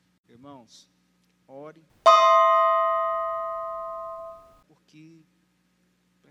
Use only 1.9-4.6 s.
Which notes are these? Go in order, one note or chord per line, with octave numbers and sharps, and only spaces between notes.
E5 C6 D#6